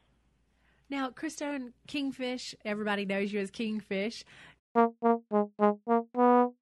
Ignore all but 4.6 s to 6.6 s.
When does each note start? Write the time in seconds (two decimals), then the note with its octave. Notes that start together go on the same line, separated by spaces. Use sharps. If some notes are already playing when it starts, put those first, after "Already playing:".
4.75 A#3
5.04 A#3
5.32 G#3
5.60 G#3
5.88 A#3
6.17 B3